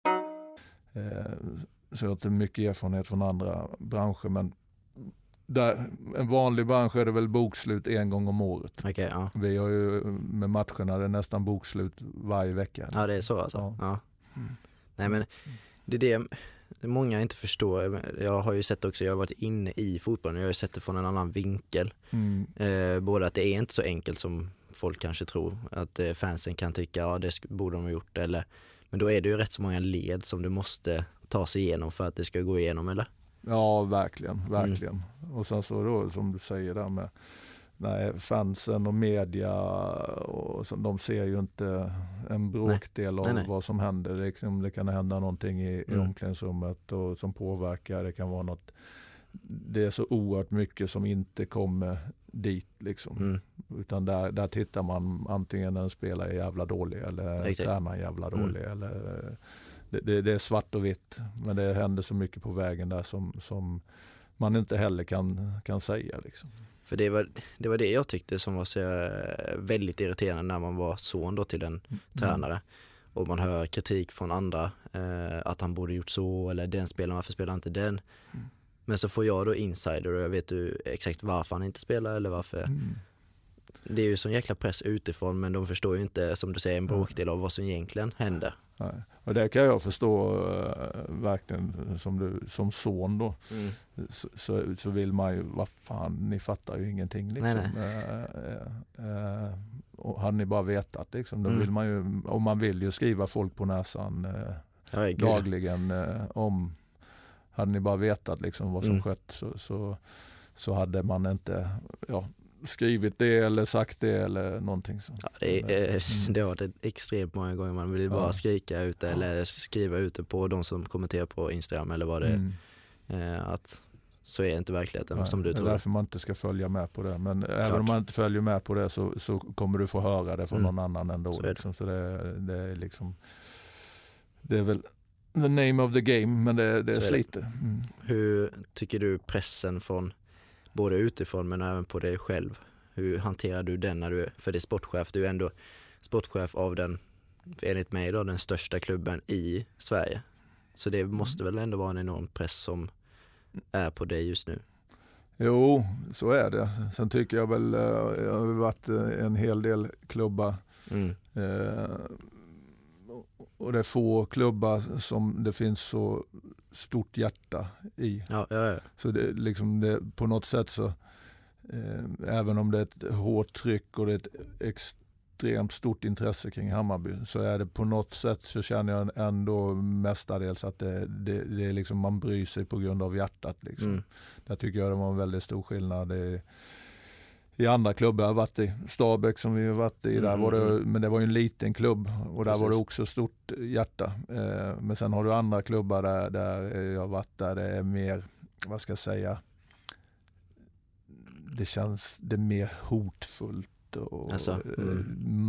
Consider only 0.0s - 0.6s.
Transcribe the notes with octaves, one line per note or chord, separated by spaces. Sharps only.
F#3 D#4